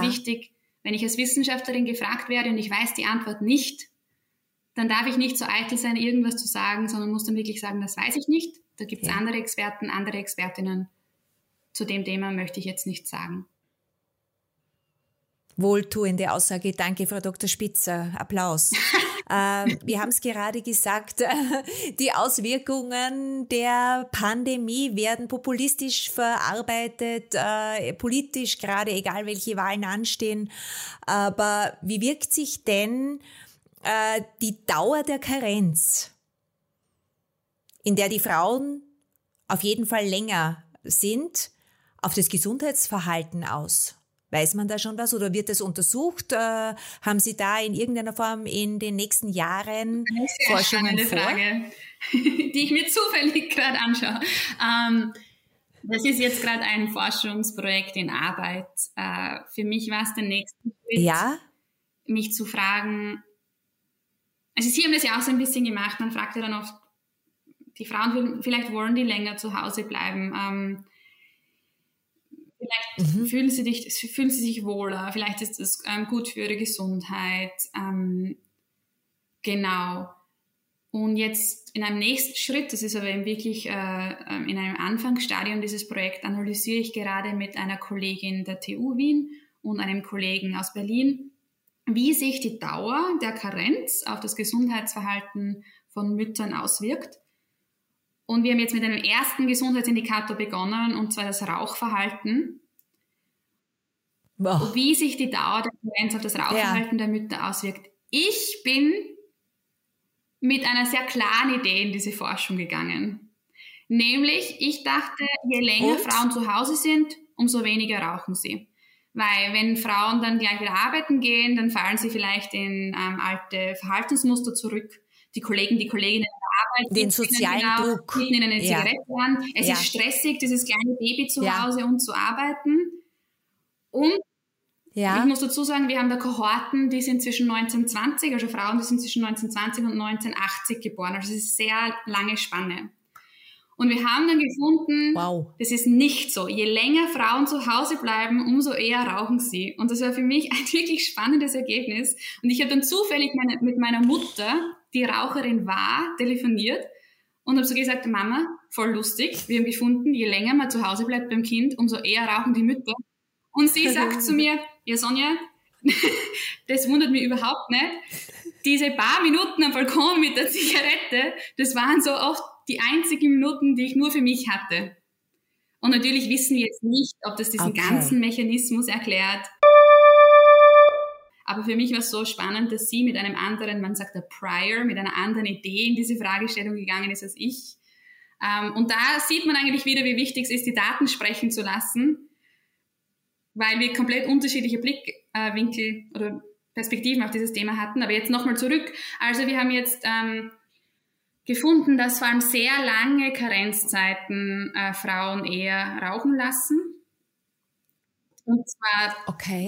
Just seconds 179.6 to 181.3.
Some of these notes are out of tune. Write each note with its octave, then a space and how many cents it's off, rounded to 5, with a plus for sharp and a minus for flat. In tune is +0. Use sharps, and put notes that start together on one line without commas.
D5 +5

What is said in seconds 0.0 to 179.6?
wichtig, wenn ich als Wissenschaftlerin gefragt werde und ich weiß die Antwort nicht, dann darf ich nicht so eitel sein, irgendwas zu sagen, sondern muss dann wirklich sagen, das weiß ich nicht. Da gibt es ja. andere Experten, andere Expertinnen. Zu dem Thema möchte ich jetzt nichts sagen. Wohltuende Aussage. Danke, Frau Dr. Spitzer. Applaus. äh, wir haben es gerade gesagt, die Auswirkungen der Pandemie werden populistisch verarbeitet, äh, politisch gerade, egal welche Wahlen anstehen. Aber wie wirkt sich denn äh, die Dauer der Karenz, in der die Frauen auf jeden Fall länger sind, auf das Gesundheitsverhalten aus? Weiß man da schon was oder wird das untersucht? Äh, haben Sie da in irgendeiner Form in den nächsten Jahren Eine sehr Forschungen vor? Frage, die ich mir zufällig gerade anschaue. Ähm, das ist jetzt gerade ein Forschungsprojekt in Arbeit. Äh, für mich war es der nächste Schritt, ja? mich zu fragen, also Sie haben das ja auch so ein bisschen gemacht, man fragt ja dann oft, die Frauen, vielleicht wollen die länger zu Hause bleiben, ähm, vielleicht mhm. fühlen, sie dich, fühlen sie sich wohler, vielleicht ist das ähm, gut für ihre Gesundheit, ähm, genau. Und jetzt in einem nächsten Schritt, das ist aber eben wirklich äh, ähm, in einem Anfangsstadium dieses Projekt, analysiere ich gerade mit einer Kollegin der TU Wien und einem Kollegen aus Berlin, wie sich die Dauer der Karenz auf das Gesundheitsverhalten von Müttern auswirkt. Und wir haben jetzt mit einem ersten Gesundheitsindikator begonnen, und zwar das Rauchverhalten. Wow. Wie sich die Dauer der Karenz auf das Rauchverhalten ja. der Mütter auswirkt. Ich bin mit einer sehr klaren Idee in diese Forschung gegangen. Nämlich, ich dachte, je länger und? Frauen zu Hause sind, umso weniger rauchen sie. Weil wenn Frauen dann gleich wieder arbeiten gehen, dann fallen sie vielleicht in ähm, alte Verhaltensmuster zurück. Die Kollegen, die Kolleginnen der Arbeit, den sozialen genau, Druck, ihnen eine Zigarette ja. an. Es ja. ist stressig, dieses kleine Baby zu ja. Hause und zu arbeiten. Und ja. ich muss dazu sagen, wir haben da Kohorten, die sind zwischen 1920, also Frauen, die sind zwischen 1920 und 1980 geboren. Also es ist sehr lange Spanne. Und wir haben dann gefunden, wow. das ist nicht so. Je länger Frauen zu Hause bleiben, umso eher rauchen sie. Und das war für mich ein wirklich spannendes Ergebnis. Und ich habe dann zufällig meine, mit meiner Mutter, die Raucherin war, telefoniert und habe so gesagt, Mama, voll lustig, wir haben gefunden, je länger man zu Hause bleibt beim Kind, umso eher rauchen die Mütter. Und sie sagt zu mir, ja Sonja, das wundert mich überhaupt nicht. Diese paar Minuten am Balkon mit der Zigarette, das waren so oft die einzigen Minuten, die ich nur für mich hatte. Und natürlich wissen wir jetzt nicht, ob das diesen okay. ganzen Mechanismus erklärt.